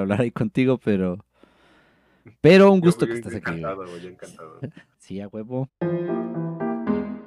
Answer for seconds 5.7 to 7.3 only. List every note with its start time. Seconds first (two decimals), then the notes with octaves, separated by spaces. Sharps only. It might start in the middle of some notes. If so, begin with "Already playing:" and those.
5.81 E3 F3
6.08 A#3 E4 G4
6.34 E3
6.60 A#3 E4 G4
6.86 E2 G#3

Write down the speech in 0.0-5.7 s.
hablar ahí contigo, pero. Pero un gusto Yo- que estés aquí. Encantado, yo encantado. Sí, a huevo.